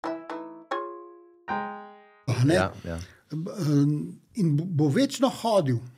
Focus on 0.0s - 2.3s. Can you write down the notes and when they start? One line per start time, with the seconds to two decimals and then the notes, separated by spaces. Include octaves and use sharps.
0.04 E3 D#4 E4 E5
0.30 E3 A3 D#4
0.71 F4 G#4 C#5
1.48 G#3 G5 A#5